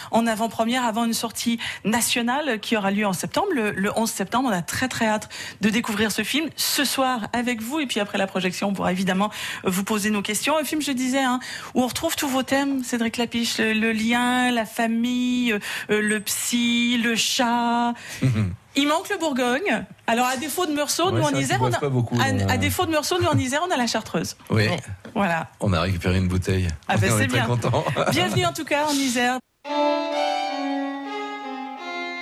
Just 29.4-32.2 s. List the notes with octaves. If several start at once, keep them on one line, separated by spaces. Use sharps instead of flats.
D4 E4
F#5 G5
C#4
G#4
C4
F4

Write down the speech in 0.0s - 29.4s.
en avant-première, avant une sortie nationale qui aura lieu en septembre, le, le 11 septembre. On a très très hâte de découvrir ce film ce soir avec vous. Et puis après la projection, on pourra évidemment vous poser nos questions. Un film, je disais, hein, où on retrouve tous vos thèmes, Cédric Clapiche, le, le lien, la famille, euh, le psy, le chat. Il manque le Bourgogne. Alors à défaut de Meursault, Ouais, nous en Isère, on a, pas beaucoup, à, la- à défaut de Meursault, nous en Isère, on a la Chartreuse. Oui. Voilà. on a récupéré une bouteille. Ah ben, c'est bien. content. Bienvenue en tout cas en Isère.